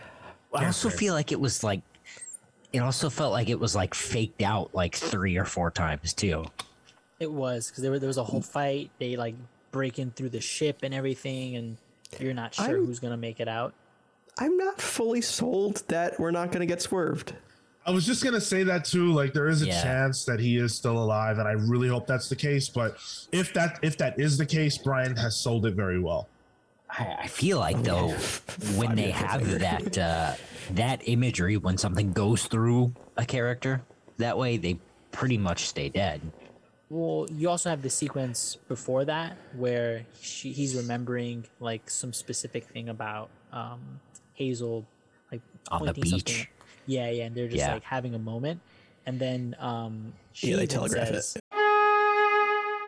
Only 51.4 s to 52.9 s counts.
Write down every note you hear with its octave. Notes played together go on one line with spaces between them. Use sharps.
G#4